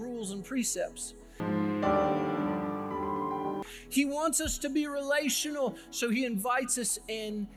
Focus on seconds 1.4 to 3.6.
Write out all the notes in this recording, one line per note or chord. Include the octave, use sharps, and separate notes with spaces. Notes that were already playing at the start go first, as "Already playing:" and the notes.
Already playing: G#2 F3 C5
D#2 D3 G3 D5
G2 D3 F3
D#2 D3 G3 B5
C6
C6
G5
D#3 G3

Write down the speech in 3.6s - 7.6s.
He wants us to be relational, so He invites us in.